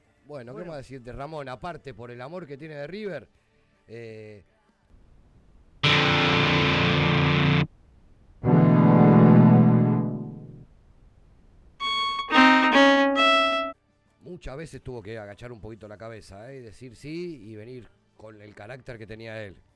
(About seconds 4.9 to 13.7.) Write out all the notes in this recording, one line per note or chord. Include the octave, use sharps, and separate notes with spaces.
F2 D3
B2 D3 E3 G#3 A3
C#6
C4 D#4
C#4
E5